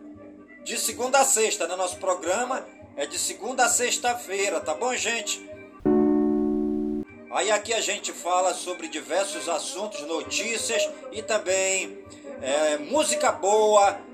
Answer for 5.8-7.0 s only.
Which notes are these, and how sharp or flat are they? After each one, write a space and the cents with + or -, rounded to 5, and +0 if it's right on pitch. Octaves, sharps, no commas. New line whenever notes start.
A3 +0 D4 +35 F#4 -20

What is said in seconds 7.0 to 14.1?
Aí aqui a gente fala sobre diversos assuntos, notícias e também é, música boa,